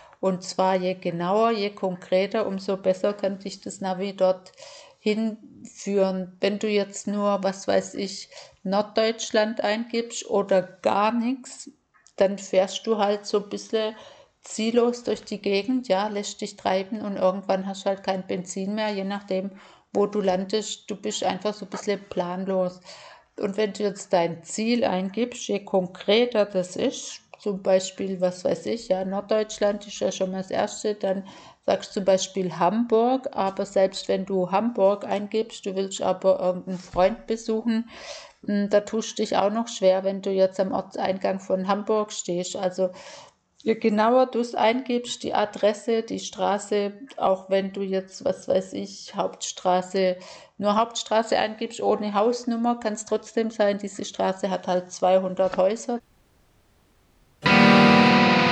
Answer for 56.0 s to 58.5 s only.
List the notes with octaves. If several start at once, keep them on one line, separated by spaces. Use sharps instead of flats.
D#3 F3 G3 A#3 B3